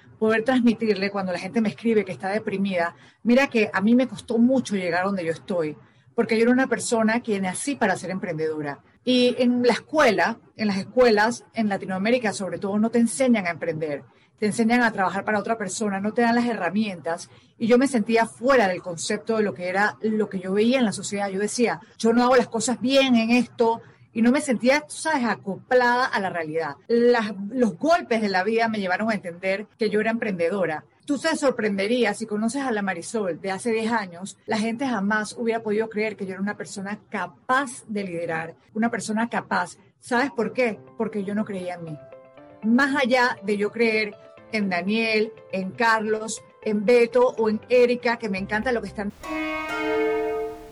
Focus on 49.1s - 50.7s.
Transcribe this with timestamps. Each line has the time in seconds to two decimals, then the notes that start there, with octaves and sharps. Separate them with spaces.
49.23 D#4 E4 F#4
49.69 A4 F5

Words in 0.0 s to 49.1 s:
Poder transmitirle cuando la gente me escribe que está deprimida. Mira que a mí me costó mucho llegar donde yo estoy, porque yo era una persona que nací para ser emprendedora. Y en la escuela, en las escuelas, en Latinoamérica sobre todo, no te enseñan a emprender te enseñan a trabajar para otra persona, no te dan las herramientas. Y yo me sentía fuera del concepto de lo que era lo que yo veía en la sociedad. Yo decía, yo no hago las cosas bien en esto. Y no me sentía, tú sabes, acoplada a la realidad. los golpes de la vida me llevaron a entender que yo era emprendedora. Tú te sorprenderías si conoces a la Marisol de hace 10 años, la gente jamás hubiera podido creer que yo era una persona capaz de liderar, una persona capaz. ¿Sabes por qué? Porque yo no creía en mí. Más allá de yo creer en Daniel, en Carlos, en Beto o en Erika, que me encanta lo que están